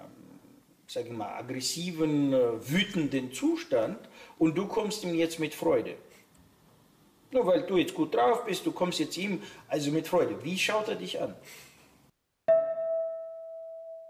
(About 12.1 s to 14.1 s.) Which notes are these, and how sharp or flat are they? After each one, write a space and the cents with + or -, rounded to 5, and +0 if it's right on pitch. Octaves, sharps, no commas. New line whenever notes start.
E5 -10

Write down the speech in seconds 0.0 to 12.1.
sage ich mal, aggressiven, äh, wütenden Zustand und du kommst ihm jetzt mit Freude. Nur weil du jetzt gut drauf bist, du kommst jetzt ihm also mit Freude. Wie schaut er dich an?